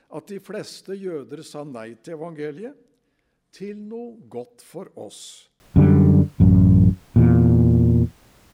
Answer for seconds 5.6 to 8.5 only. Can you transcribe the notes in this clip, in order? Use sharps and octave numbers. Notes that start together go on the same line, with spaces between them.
F#2 D3 G3
A1 F#2
E2 A#2